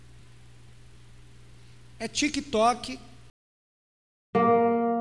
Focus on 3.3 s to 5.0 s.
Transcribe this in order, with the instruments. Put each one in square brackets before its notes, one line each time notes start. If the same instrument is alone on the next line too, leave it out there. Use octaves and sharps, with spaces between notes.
[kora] A#3